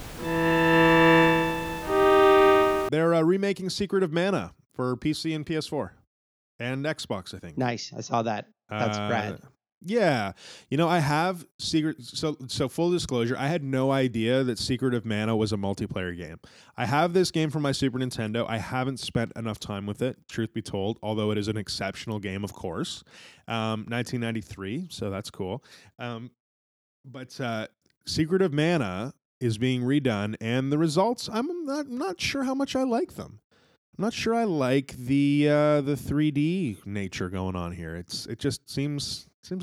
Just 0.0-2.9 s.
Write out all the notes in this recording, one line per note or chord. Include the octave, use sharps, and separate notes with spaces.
E3 A5
D#4 G4